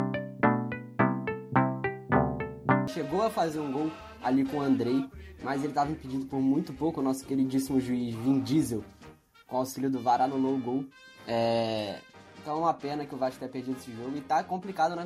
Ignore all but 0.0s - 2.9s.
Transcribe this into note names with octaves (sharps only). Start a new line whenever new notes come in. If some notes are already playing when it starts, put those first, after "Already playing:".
Already playing: C3 G3 D4
D5
B2 A3 D4
B4
C3 G3 B3 E4
A4
C3 G3 C4 E4
G4
D2 C3 G3 B3
A4
C3 G3 D4